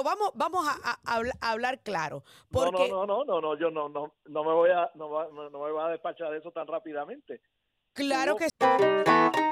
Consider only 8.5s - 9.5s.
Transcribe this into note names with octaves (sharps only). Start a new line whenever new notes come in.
A#3 C4 B4
G3 D#4
E3 A3 B3
D#4 A#5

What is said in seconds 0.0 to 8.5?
vamos, vamos a, hablar claro. Porque... No, no, no, no, no, yo no, no, no me voy a, no, no me voy a despachar eso tan rápidamente. Claro que